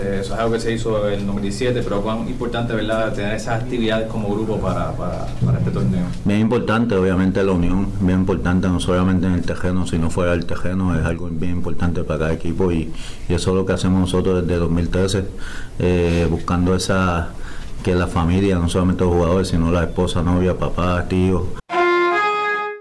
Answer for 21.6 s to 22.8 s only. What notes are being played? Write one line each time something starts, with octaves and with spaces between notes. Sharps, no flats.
F4
G#4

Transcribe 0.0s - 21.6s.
Eso es algo que se hizo en el 2017, pero cuán importante ¿verdad? tener esas actividades como grupo para, para, para este torneo. Bien importante, obviamente la unión, bien importante, no solamente en el terreno, sino fuera del terreno, es algo bien importante para cada equipo y, y eso es lo que hacemos nosotros desde 2013, eh, buscando esa que la familia, no solamente los jugadores, sino la esposa, novia, papá, tíos,